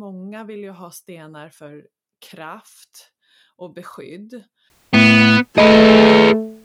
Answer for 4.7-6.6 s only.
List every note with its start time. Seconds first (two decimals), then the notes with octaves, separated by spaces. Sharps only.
4.94 A2 B3
5.58 A3 G#4 B4 D#5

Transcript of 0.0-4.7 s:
Många vill ju ha stenar för kraft och beskydd